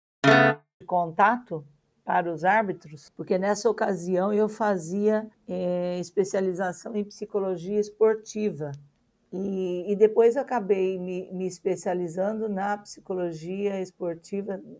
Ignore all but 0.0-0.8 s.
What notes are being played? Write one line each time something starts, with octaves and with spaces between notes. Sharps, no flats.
C#3 A3 B3